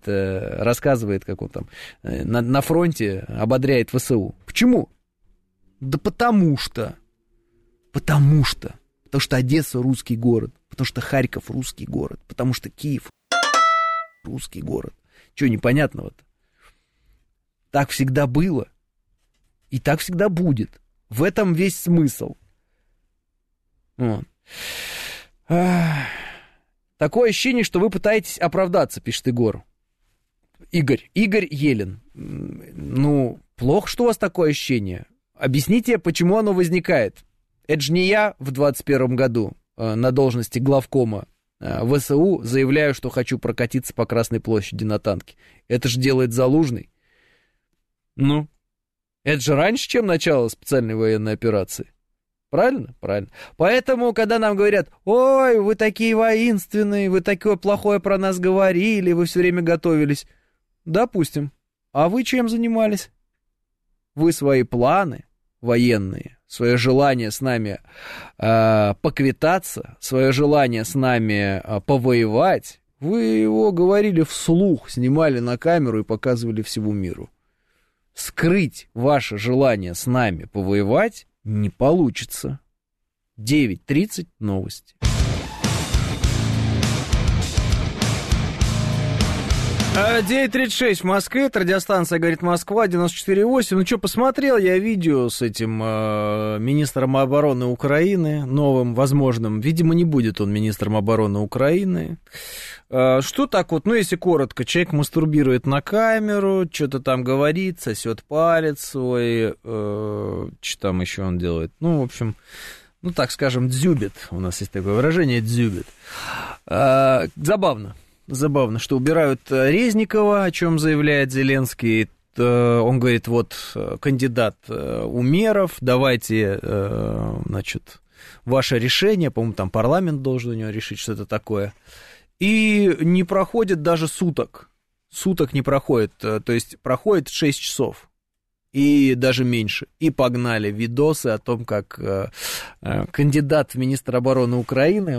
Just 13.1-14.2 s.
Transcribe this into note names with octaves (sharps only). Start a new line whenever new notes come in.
F5
D5
E5